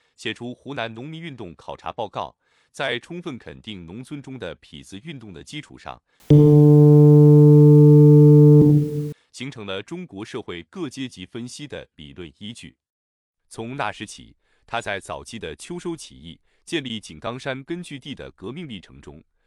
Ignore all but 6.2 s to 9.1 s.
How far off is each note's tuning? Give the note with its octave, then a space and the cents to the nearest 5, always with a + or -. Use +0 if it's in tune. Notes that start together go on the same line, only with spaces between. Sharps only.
D3 +20